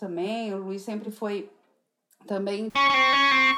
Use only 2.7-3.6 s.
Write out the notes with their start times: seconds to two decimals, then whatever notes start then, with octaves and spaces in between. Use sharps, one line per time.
2.75 C#4 C#6
2.90 C#4
2.94 C4
3.13 C#4
3.31 C4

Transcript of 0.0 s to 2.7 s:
também. O Luiz sempre foi também